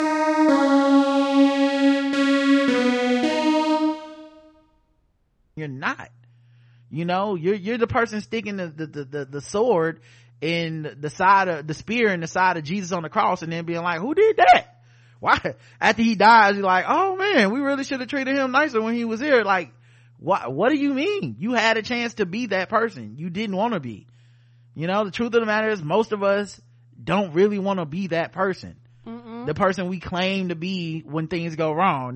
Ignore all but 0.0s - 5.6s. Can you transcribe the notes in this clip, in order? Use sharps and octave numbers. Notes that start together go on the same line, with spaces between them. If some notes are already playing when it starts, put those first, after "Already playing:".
Already playing: D#4
C#4
C#4
B3
D#4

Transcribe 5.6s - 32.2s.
You're not. you know you're you're the person sticking the the the, the, the sword in the side of the spear in the side of jesus on the cross and then being like who did that why after he dies you're like oh man we really should have treated him nicer when he was here like what what do you mean? You had a chance to be that person. You didn't want to be. You know the truth of the matter is most of us don't really want to be that person. The person we claim to be when things go wrong.